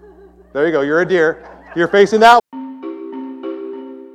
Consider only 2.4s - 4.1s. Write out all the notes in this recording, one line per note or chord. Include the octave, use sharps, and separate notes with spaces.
C4
E4 G4 C5
C4
E4 G4 C5
C4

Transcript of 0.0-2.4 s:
There you go, you're a deer. You're facing that